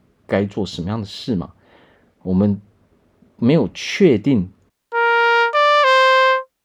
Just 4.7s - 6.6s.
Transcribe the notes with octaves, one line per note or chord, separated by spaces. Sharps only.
A#4
D5
C5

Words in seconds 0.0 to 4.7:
该做什么样的事嘛，我们没有确定。